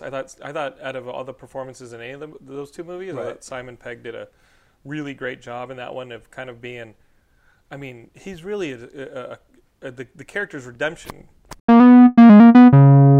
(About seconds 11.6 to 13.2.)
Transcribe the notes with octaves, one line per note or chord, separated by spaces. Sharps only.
A#3
B3
A#3
G#3
A#3
B3
C#3